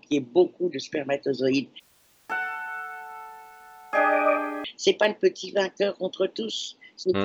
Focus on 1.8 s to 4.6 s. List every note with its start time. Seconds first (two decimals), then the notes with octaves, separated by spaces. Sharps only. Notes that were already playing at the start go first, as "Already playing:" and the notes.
2.29 A4 F#5
3.93 D4 G4 G#4 D5 D#5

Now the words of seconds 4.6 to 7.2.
C'est pas le petit vainqueur contre tous, c'est mmh.